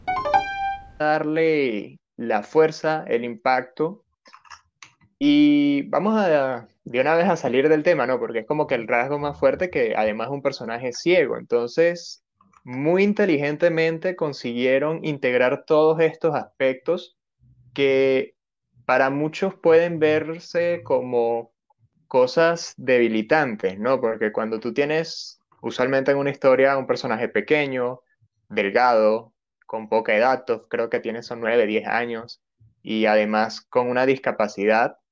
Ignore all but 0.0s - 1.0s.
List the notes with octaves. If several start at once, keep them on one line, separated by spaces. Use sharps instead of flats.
F#5
C6
D5
G5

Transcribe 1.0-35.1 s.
darle la fuerza, el impacto y vamos a de una vez a salir del tema, ¿no? Porque es como que el rasgo más fuerte que además es un personaje ciego. Entonces, muy inteligentemente consiguieron integrar todos estos aspectos que para muchos pueden verse como cosas debilitantes, ¿no? Porque cuando tú tienes usualmente en una historia un personaje pequeño, delgado, con poca edad, creo que tiene son 9, 10 años, y además con una discapacidad.